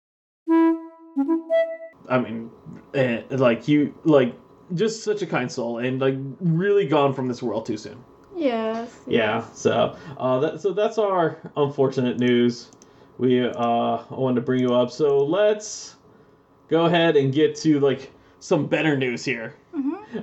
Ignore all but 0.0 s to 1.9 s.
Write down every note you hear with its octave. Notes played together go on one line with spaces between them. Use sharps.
E4
C#4
E4
E5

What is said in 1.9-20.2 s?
I mean, eh, like you, like just such a kind soul, and like really gone from this world too soon. yes. Yeah, so uh, that, so that's our unfortunate news. We uh, I wanted to bring you up. So let's go ahead and get to like some better news here. Mhm.